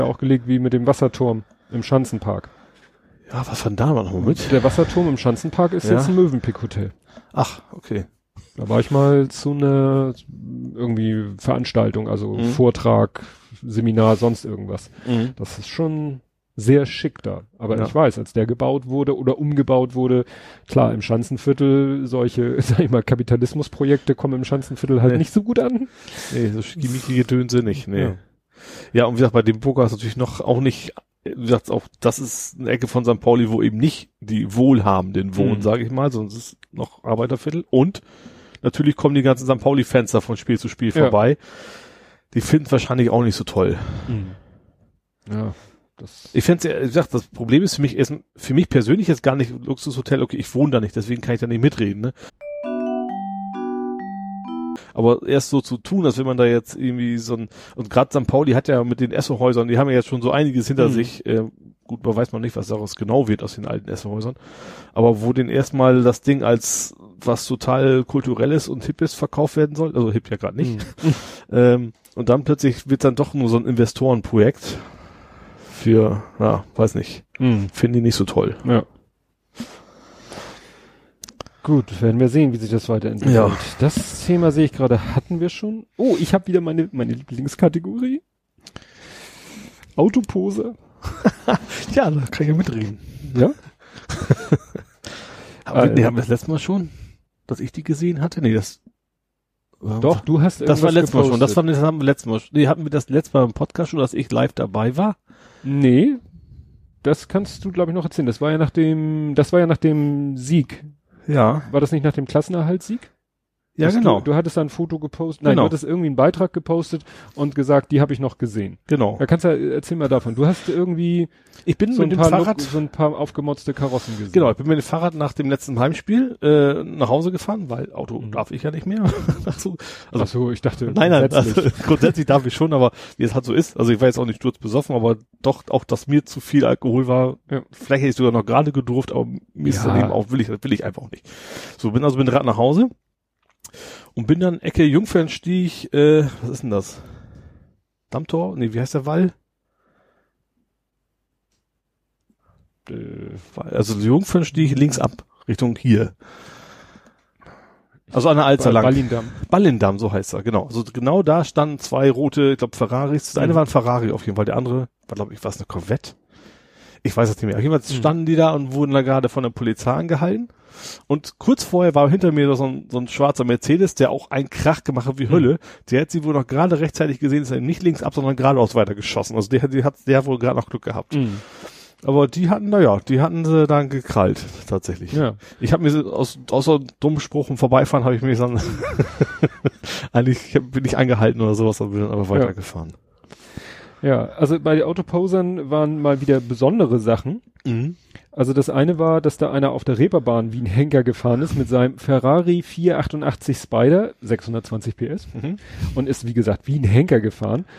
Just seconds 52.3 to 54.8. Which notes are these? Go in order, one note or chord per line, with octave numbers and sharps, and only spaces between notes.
D5
B3 D4 F#4 E5
E5
F#5
G3 G5
B3 D4 F#4
G3
B3 E4